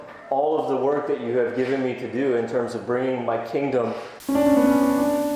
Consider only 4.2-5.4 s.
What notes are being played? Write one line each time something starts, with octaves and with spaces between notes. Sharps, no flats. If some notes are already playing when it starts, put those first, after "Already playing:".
C#4
D4
C#4
B3
C#4
D4
D4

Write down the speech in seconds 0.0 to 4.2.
all of the work that you have given me to do in terms of bringing my kingdom